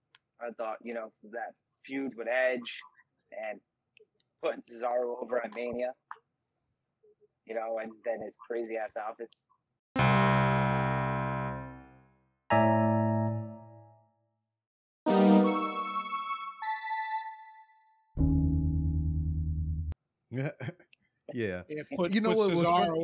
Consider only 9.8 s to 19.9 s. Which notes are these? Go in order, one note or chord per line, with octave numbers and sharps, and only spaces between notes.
C2 C4
A2 D5 E5 G#5 A#5
G3 A#3 B3 D#4
C#6 E6
A5 B6
F1 D#2 C#4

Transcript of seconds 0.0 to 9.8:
I thought you know that feud with Edge and putting Cesaro over at Mania. You know, and then his crazy ass outfits.